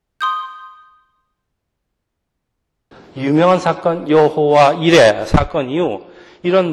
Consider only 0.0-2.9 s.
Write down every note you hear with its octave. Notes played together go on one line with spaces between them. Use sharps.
C6 D#6 G6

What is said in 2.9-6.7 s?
유명한 사건 여호와 이레 사건 이후 이런